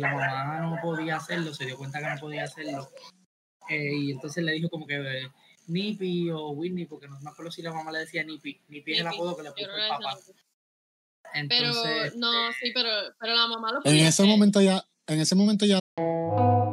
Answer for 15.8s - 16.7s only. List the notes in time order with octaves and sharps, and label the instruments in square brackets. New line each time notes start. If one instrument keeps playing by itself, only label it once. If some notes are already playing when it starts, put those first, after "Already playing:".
[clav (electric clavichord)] E3
[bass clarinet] G#2
[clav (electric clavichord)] B3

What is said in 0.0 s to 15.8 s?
la mamá no podía hacerlo, se dio cuenta que no podía hacerlo. Eh, y entonces le dijo como que eh, Nippy o Whitney, porque no me acuerdo si la mamá le decía Nippy. Nippy es el apodo que le puso el papá. pero, no, sí, pero, pero la mamá lo En ese momento ya, en ese momento ya